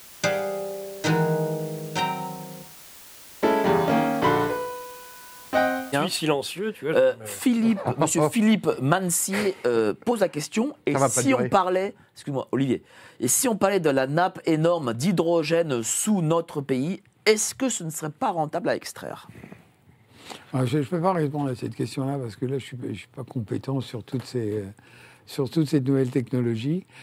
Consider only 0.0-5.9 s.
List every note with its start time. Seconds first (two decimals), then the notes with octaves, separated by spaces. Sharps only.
0.23 G3 G#4 C5 F5 F#5
1.04 D#3 E3 G#3 F#4
1.95 F#3 C4 G5 A#5
3.43 G#3 C#4 E4 A4
3.64 E2 C#3 G3
3.88 D#3 A#3 C#4
4.22 A#1 D3 F#4 B5 C6
4.49 B4
5.53 C4 D#5 F#5 G5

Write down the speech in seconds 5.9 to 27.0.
Je hein. suis silencieux, tu vois. Euh, je me- Philippe, monsieur Philippe Mansier euh, pose la question et si on parlait, excuse-moi Olivier, et si on parlait de la nappe énorme d'hydrogène sous notre pays, est-ce que ce ne serait pas rentable à extraire? Ah, Je ne peux pas répondre à cette question-là parce que là, je ne suis, pas compétent sur toutes, ces, euh, sur toutes ces nouvelles technologies.